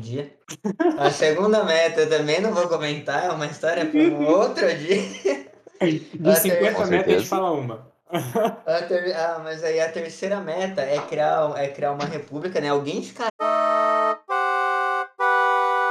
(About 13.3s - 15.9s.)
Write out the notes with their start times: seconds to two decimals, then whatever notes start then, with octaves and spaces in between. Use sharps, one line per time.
13.40 A3 D#4 A4 D#5
14.29 G4 C5 F#5
15.19 G4 B4 F#5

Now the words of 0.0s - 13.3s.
dia. A segunda meta eu também não vou comentar, é uma história para um outro dia. De Ah, 50 com metros a gente fala uma. A ter- Ah, mas aí a terceira meta é criar, é criar uma república, né? Alguém ficar